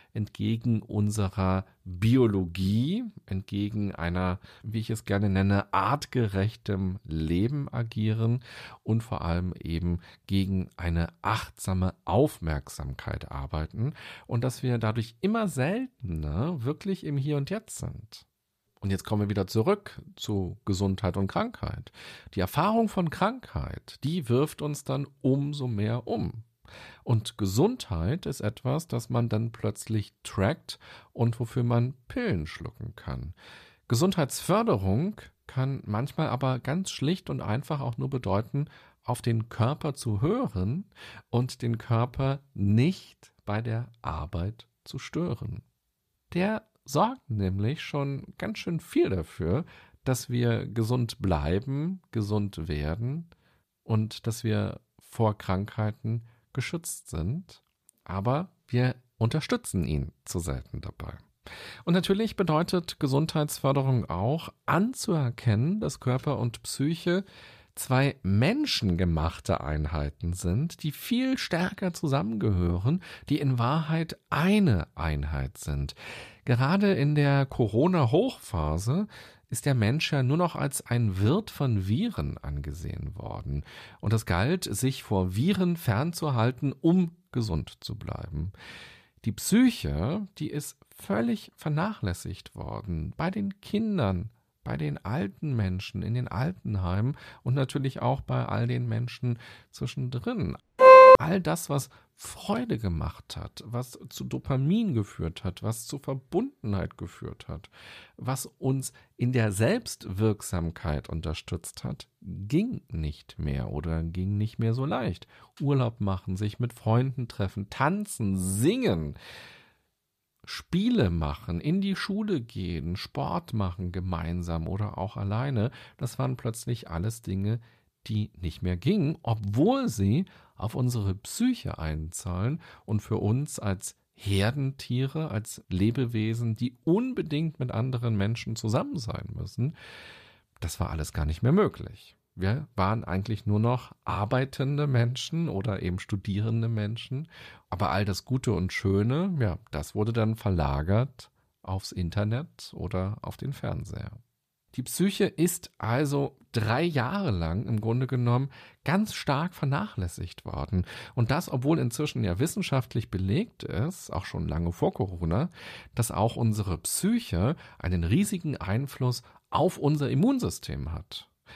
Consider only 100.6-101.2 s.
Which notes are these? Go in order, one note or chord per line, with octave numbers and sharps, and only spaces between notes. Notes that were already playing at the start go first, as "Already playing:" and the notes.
C5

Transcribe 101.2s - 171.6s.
All das, was Freude gemacht hat, was zu Dopamin geführt hat, was zu Verbundenheit geführt hat, was uns in der Selbstwirksamkeit unterstützt hat, ging nicht mehr oder ging nicht mehr so leicht. Urlaub machen, sich mit Freunden treffen, tanzen, singen, Spiele machen, in die Schule gehen, Sport machen gemeinsam oder auch alleine, das waren plötzlich alles Dinge, die nicht mehr gingen, obwohl sie auf unsere Psyche einzahlen und für uns als Herdentiere, als Lebewesen, die unbedingt mit anderen Menschen zusammen sein müssen, das war alles gar nicht mehr möglich. Wir waren eigentlich nur noch arbeitende Menschen oder eben studierende Menschen. Aber all das Gute und Schöne, ja, das wurde dann verlagert aufs Internet oder auf den Fernseher. Die Psyche ist also drei Jahre lang im Grunde genommen ganz stark vernachlässigt worden. Und das, obwohl inzwischen ja wissenschaftlich belegt ist, auch schon lange vor Corona, dass auch unsere Psyche einen riesigen Einfluss auf unser Immunsystem hat.